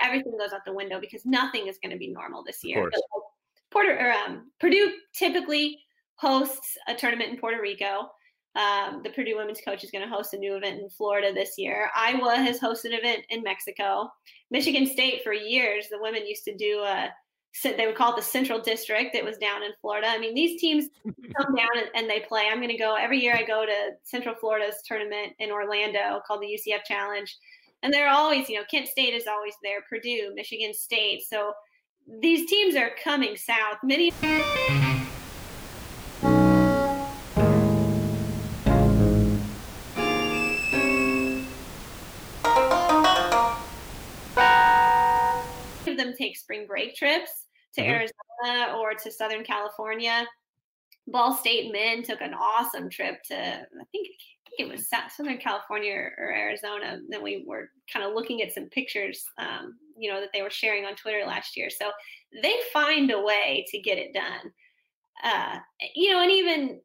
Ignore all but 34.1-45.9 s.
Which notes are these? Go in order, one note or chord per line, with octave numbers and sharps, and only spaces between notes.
D#4
D5
C5
C#3
C3
B1 C#4
D#2 A2 G#3 G#4
A1 C#3 G#3 F4
G#2
D#2 C4 F4 G#4 D6 F7
E7
G#2 C3 C#4 C#5
A#4
C4
F4
D#4
F#4
F3
A#3
B4 F#5 G5 A#5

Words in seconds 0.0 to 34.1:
everything goes out the window because nothing is going to be normal this year. Porter or um, Purdue typically hosts a tournament in Puerto Rico. Um, the Purdue women's coach is going to host a new event in Florida this year. Iowa has hosted an event in Mexico. Michigan State for years, the women used to do a they would call it the Central District. It was down in Florida. I mean, these teams come down and, and, they play. I'm going to go every year. I go to Central Florida's tournament in Orlando called the UCF Challenge, and they're always, you know, Kent State is always there, Purdue, Michigan State. So these teams are coming south. Many